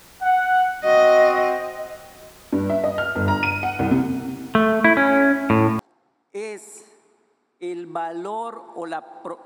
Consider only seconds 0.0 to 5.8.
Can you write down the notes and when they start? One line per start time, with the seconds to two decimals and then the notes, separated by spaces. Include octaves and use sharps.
0.21 F#5
0.85 C4 F#4 D#5
2.52 G2
2.70 E5
2.84 D#5
2.98 F6
3.15 G1
3.28 A#5
3.43 D#7
3.63 F#5
3.79 C2
3.91 C3
4.55 A3
4.84 E4
4.97 C#4
5.50 A2